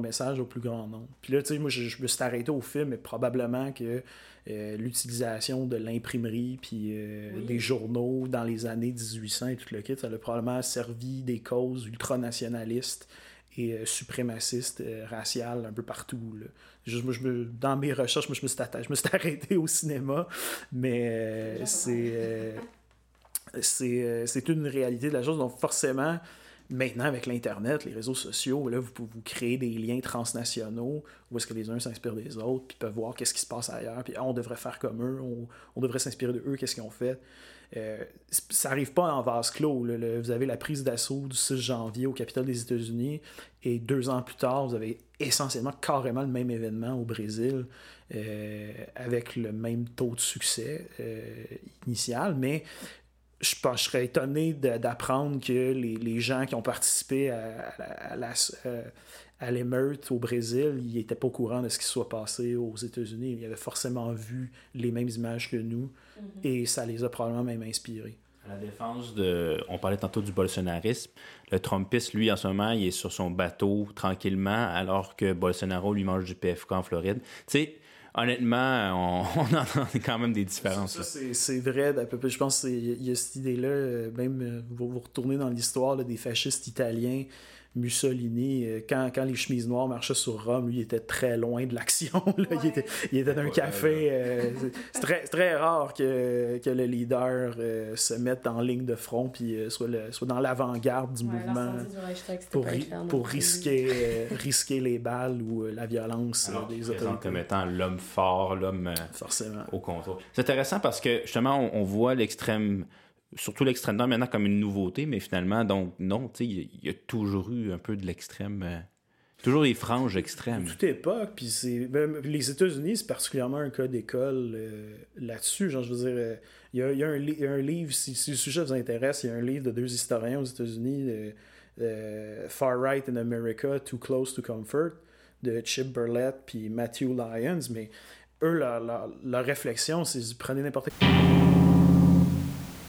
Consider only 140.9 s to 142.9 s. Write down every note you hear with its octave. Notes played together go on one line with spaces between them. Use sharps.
F2 C#3 G3